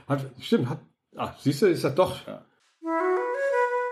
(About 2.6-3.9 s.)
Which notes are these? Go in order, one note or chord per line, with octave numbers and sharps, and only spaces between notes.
E4
F#4
B4
C#5
B4
B4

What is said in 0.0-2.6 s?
hat, stimmt, hat, ach, siehst du, ist das doch. Ja.